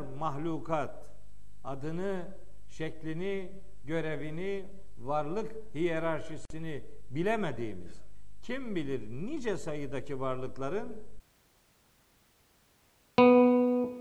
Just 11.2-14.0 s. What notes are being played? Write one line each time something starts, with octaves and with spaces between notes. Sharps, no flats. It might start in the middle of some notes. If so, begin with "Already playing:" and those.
B3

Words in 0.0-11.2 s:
mahlukat adını, şeklini, görevini, varlık hiyerarşisini bilemediğimiz kim bilir nice sayıdaki varlıkların